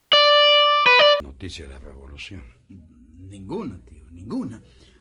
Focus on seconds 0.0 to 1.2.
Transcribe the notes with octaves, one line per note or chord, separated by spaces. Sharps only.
D5
B4
D5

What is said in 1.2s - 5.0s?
noticia de la revolución. Ninguna, tío, ninguna.